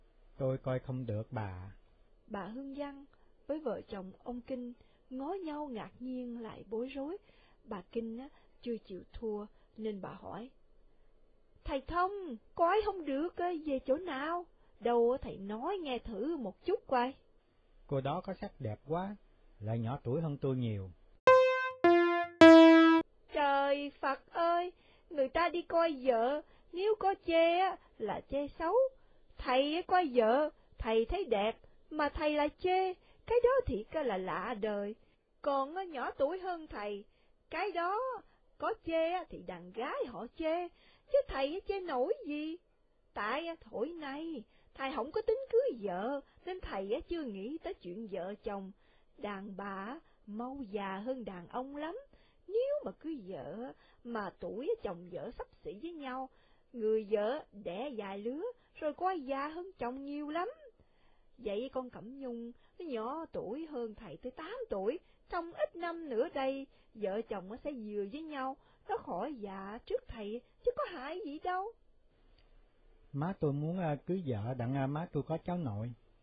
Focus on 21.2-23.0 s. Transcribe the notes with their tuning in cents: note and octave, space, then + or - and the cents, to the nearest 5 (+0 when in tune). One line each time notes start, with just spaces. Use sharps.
C5 -25
F4 -25
E4 -20